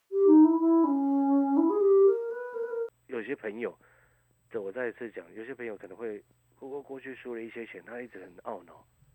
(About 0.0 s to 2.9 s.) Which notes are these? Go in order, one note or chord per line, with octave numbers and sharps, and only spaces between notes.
G4
D#4
E4
E4
C#4
E4
G#4
G4
A#4
B4
A#4
B4
A#4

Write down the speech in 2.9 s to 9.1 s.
有些朋友，这我再一次讲，有些朋友可能会过过过去输了一些钱，他一直很懊恼，